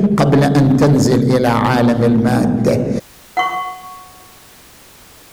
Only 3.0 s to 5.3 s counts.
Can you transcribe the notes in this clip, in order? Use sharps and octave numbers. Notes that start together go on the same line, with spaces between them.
F#5 C#6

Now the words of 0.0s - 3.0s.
قبل أن تنزل إلى عالم المادة.